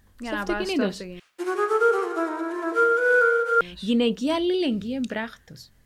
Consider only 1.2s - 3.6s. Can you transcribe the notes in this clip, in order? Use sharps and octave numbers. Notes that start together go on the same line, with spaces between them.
F4
F#4
G#4
A4
A#4
G4
F4
E4
D#4
E4
F4
E4
A#4
B4
A#4
A#4